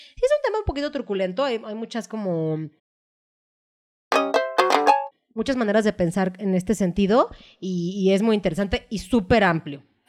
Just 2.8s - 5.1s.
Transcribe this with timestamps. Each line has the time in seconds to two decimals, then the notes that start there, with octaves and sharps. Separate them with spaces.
4.12 G3 C#4 D#5
4.34 C5 E5
4.58 F#3 F#4 C5
4.70 D3 F#3 G3
4.87 C#5 G#5 A5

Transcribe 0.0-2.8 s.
es un tema un poquito truculento, hay, hay muchas como...